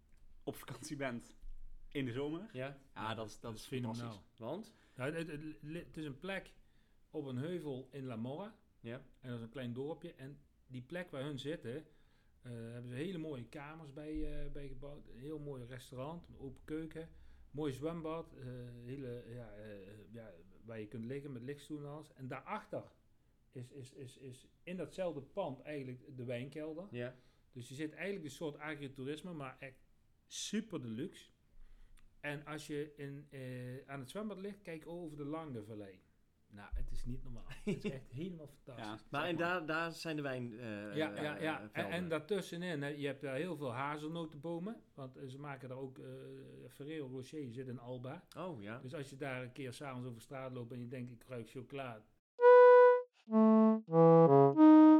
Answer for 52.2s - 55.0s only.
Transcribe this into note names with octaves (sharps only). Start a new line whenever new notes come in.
B4
A3
E3
C#3
D#4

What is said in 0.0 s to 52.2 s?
op vakantie bent in de zomer, Ja. ja, dat is, dat is fenomenaal. fantastisch. Want? Nou, het, het, het- het is een plek op een heuvel in La Morra. Ja. En dat is een klein dorpje. En die plek waar hun zitten, eh, hebben ze hele mooie kamers bij, eh, bij gebouwd. Een heel mooi restaurant, een open keuken. Mooi zwembad. eh, hele, ja, eh, ja, waar je kunt liggen met lichtstoelen en alles. En daarachter is, is, is, is in datzelfde pand eigenlijk de wijnkelder. Ja. Dus je zit eigenlijk een soort agritourisme, maar echt super deluxe. En als je in, eh, aan het zwembad ligt, kijk over de Lange Vallei. Nou, het is niet normaal. Het is echt helemaal fantastisch. Ja, Maar en daar, daar zijn de wijn. eh, Ja, ja, eh, ja. En, en daartussenin, hè, je hebt daar heel veel hazelnotenbomen. Want eh, ze maken daar ook, eh Ferrero Rocher zit in Alba. Oh ja. Dus als je daar een keer s'avonds over straat loopt en je denkt, ik ruik chocola.